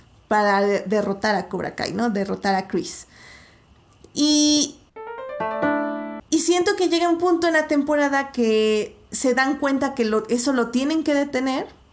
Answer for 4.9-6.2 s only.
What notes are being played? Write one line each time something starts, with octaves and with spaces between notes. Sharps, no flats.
A4
A#4
C5
D5
A3 E5
D5
D4 E4